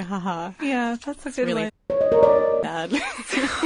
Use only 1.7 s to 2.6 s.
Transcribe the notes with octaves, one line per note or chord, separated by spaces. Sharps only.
C#5
D#5
A#4
D5